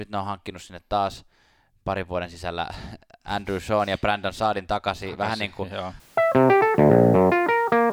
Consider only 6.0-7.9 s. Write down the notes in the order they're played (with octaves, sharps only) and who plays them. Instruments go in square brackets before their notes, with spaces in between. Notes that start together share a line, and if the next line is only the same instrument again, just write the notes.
[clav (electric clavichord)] E5
C3
G4
A4
D2
A#1
F#2
F4
A#4
A#3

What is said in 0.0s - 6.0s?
Nyt ne on hankkinut sinne taas parin vuoden sisällä Andrew Sean ja Brandon Saadin takaisin, vähän niin kuin Joo.